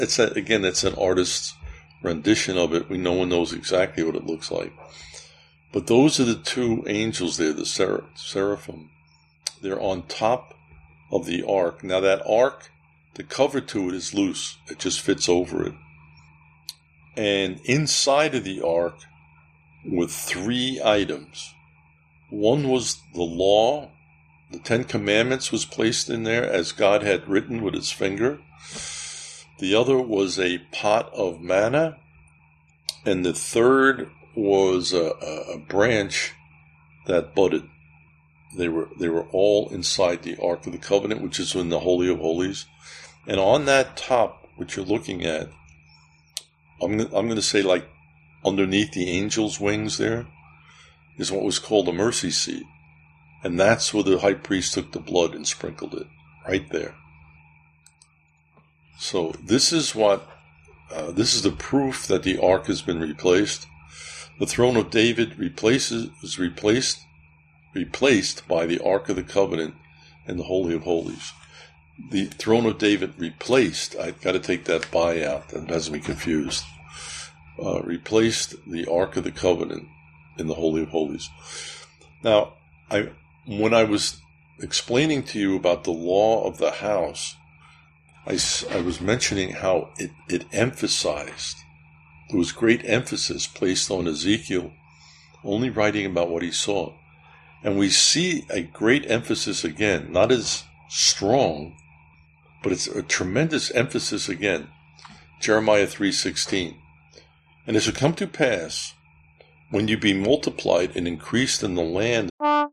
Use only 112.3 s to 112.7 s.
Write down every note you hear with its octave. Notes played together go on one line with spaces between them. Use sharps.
D4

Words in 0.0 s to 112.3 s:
it's a, again, it's an artist's rendition of it. We no one knows exactly what it looks like. But those are the two angels there, the ser- seraphim. They're on top of the ark. Now that ark, the cover to it is loose. It just fits over it. And inside of the ark were three items. One was the law. The Ten Commandments was placed in there as God had written with his finger. The other was a pot of manna and the third was a, a, a branch that budded. They were they were all inside the Ark of the Covenant, which is in the Holy of Holies, and on that top, which you're looking at, I'm I'm going to say like underneath the angel's wings there is what was called a mercy seat, and that's where the high priest took the blood and sprinkled it right there. So this is what uh, this is the proof that the ark has been replaced. The throne of David replaces is replaced replaced by the ark of the covenant and the holy of holies. The throne of David replaced. I've got to take that by out. That has me confused. Uh, replaced the ark of the covenant in the holy of holies. Now, I when I was explaining to you about the law of the house, I, I was mentioning how it, it emphasized, there was great emphasis placed on Ezekiel only writing about what he saw. And we see a great emphasis again, not as strong, but it's a tremendous emphasis again. Jeremiah 3:16. And it shall come to pass when you be multiplied and increased in the land